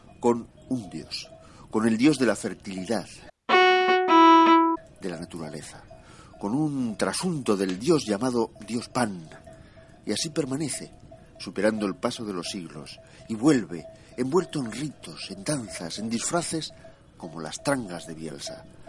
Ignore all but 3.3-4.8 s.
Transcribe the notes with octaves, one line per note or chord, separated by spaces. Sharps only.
F#4
E4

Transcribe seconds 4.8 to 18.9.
de la naturaleza, con un trasunto del dios llamado Dios Pan, y así permanece, superando el paso de los siglos, y vuelve, envuelto en ritos, en danzas, en disfraces, como las trangas de Bielsa.